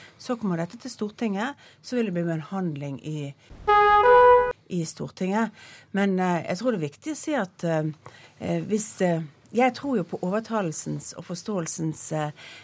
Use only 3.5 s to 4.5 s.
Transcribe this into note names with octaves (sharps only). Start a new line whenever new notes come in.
G#4
B4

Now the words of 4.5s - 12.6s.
i Stortinget. Men eh, jeg tror det er viktig å si at eh, eh hvis eh, jeg tror jo på overtalelsens og forståelsens eh,